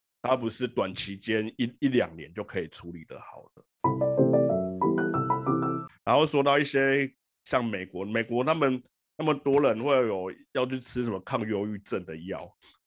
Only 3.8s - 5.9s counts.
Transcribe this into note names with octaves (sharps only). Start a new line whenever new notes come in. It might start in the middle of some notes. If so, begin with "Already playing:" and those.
C2 B5
D5
C3 E3 A3 C5
D5
F#2 E5
E3 G3 B3 B5
F#6
C2 E6
B5
C3 E3 D6
E6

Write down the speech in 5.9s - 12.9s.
然后说到一些像美国，美国他们那么多人会有要去吃什么抗忧郁症的药，